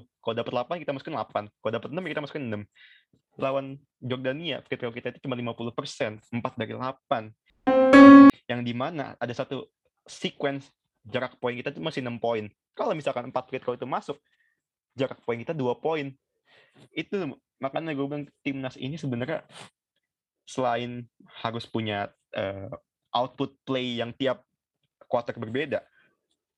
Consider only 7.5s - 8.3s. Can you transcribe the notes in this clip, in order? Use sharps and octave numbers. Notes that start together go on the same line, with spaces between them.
C4
C#4